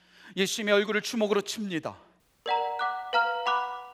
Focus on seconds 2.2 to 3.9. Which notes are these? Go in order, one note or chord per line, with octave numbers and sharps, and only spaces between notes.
A#4 D5 F#5 A#5
F#5 D6 F#6
B4 F5 A#5 F6
F#5 B5 D6 F#6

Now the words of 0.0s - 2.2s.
예수님의 얼굴을 주먹으로 칩니다.